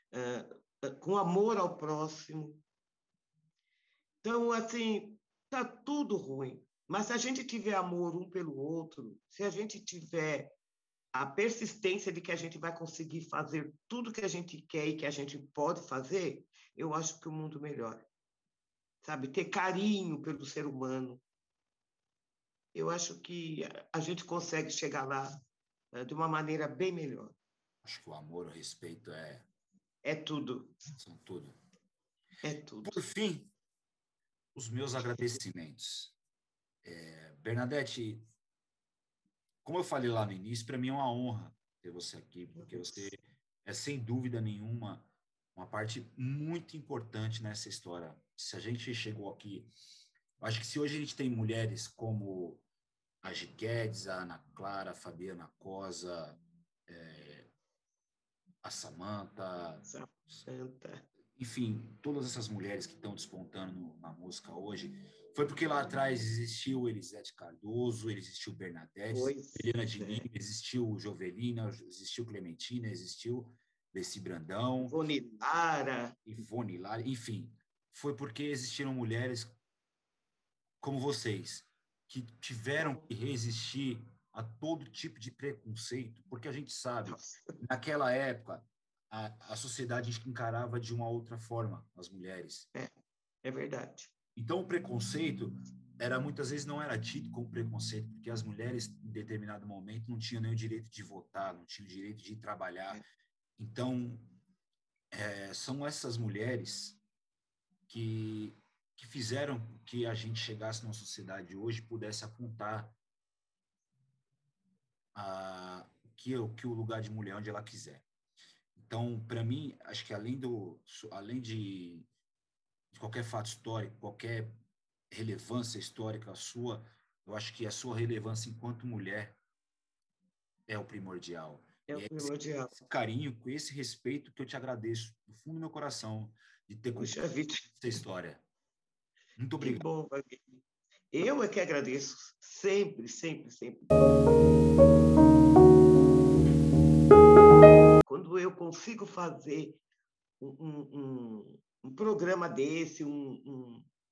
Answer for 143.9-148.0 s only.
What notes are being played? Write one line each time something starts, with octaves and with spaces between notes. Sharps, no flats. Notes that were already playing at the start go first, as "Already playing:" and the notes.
Already playing: D#2 C#3 G#4 C#5 D#5
C#3 C#5
A#4
D#2
D#2 C#5
C#3 D#4
D#2 F#4
C#3
D#2
D#2
D#2 G#4
G#4
D#3
D#5